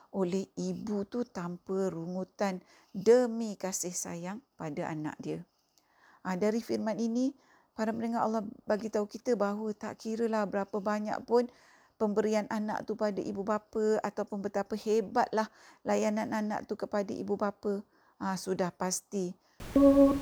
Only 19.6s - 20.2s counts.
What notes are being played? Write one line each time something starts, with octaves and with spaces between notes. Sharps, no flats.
C#4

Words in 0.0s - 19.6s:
oleh ibu tu tanpa rungutan demi kasih sayang pada anak dia. Ha, dari firman ini, para pendengar Allah bagi tahu kita bahawa tak kira lah berapa banyak pun pemberian anak tu pada ibu bapa ataupun betapa hebatlah layanan anak tu kepada ibu bapa. Ha, sudah pasti